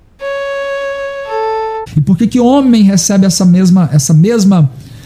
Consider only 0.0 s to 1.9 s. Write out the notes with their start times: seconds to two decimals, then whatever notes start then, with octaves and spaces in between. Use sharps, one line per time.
0.21 C#5
1.26 A4